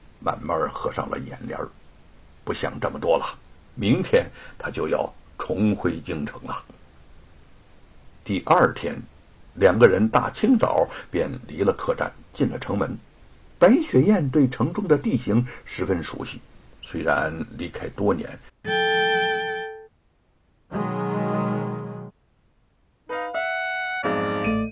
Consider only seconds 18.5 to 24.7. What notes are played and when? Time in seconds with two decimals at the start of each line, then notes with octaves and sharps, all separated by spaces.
18.66 A4 G5
20.72 B2 D#3 F#3 G#3
23.09 D#4 B4 F5
23.34 E5 F#5
24.03 B1 F2 G#2 D5
24.44 A1 A3 D#5 D#7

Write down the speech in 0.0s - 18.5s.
慢慢合上了眼帘不想这么多了。明天他就要重回京城了。第二天，两个人大清早便离了客栈，进了城门。白雪燕对城中的地形十分熟悉，虽然离开多年，